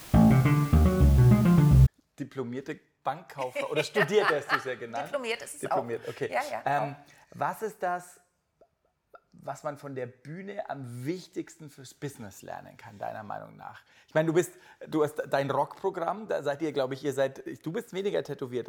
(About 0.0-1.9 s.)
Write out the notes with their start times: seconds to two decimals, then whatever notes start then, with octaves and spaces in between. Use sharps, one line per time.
0.13 A1
0.30 C3
0.45 D3
0.73 D#2
0.85 F#3
1.00 C#2
1.18 B2
1.31 G#3
1.45 F3
1.58 D3
1.71 C2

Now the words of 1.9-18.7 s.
diplomierte Bankkaufer oder studiert hast du es ja genannt. Diplomiert ist es Diplomiert, auch. okay. Ja, ja, ähm, was ist das, was man von der Bühne am wichtigsten fürs Business lernen kann, deiner Meinung nach? Ich meine, du bist, du hast dein Rockprogramm, da seid ihr, glaube ich, ihr seid, du bist weniger tätowiert,